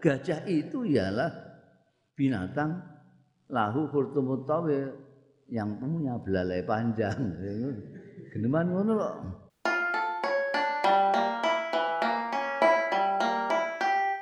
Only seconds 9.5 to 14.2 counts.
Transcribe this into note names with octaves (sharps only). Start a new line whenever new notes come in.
F4
A4
C#5
D4
G3
A#3
E4
E3
A#3
C#4
E4
G3
A#3
E4
G4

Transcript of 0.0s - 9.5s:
gajah itu ialah binatang lahu khurtumut yang punya belalai panjang. Geneman ngono kok